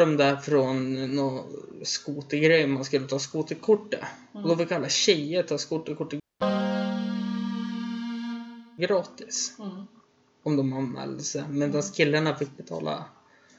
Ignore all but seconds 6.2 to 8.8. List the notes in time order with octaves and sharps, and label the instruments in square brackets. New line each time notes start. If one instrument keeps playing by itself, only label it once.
[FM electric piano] G3 [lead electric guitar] A#3 [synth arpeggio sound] C5 D#5 G5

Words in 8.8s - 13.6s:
gratis. Mm. Om de anmälde sig. Medan killarna fick betala